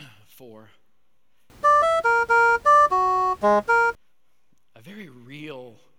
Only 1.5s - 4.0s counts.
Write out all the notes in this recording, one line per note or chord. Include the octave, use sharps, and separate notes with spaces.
D5
E5
A#4
A#4
D5
F#4
G#3
A#4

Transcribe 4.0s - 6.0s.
a very real